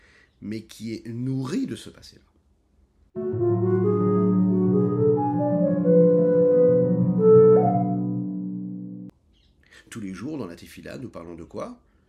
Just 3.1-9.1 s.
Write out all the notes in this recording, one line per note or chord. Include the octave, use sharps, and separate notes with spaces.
A3 F#4
A2
F4
F#3
F#4
F4
D4 G#4
F#3
A3
F#3
A3 F#4
B2
G#4
F#3
B2 A4
D4 G#5
F3
D5
G#3
F3 C#5
F4 B4
F3
A3
F3
B3
B2
F#3
B2
D4 A4
B2
A3
F#5
F5
B2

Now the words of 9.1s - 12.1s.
Tous les jours, dans la Tefila, nous parlons de quoi?